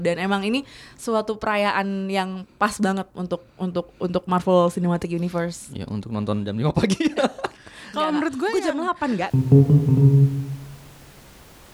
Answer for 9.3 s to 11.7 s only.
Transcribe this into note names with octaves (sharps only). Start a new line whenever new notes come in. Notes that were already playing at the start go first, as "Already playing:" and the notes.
C3
C#3
D3
C3
C#3